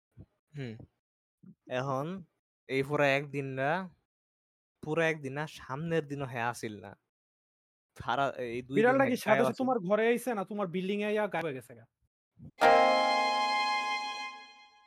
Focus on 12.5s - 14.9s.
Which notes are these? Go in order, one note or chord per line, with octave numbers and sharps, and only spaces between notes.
D#3 A#3 C4 G#5 C6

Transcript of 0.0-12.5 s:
হুম। এখন এই পুরা একদিন না পুরা একদিন না সামনের দিনও হ্যাঁ আসিল না। সারা এই দুই দিন বিড়ালটা কি হ্যাঁ সাথে আছিল। তোমার ঘরে আইছে না তোমার বিল্ডিং এ ইয়া গায়েব হয়ে গেছে গা?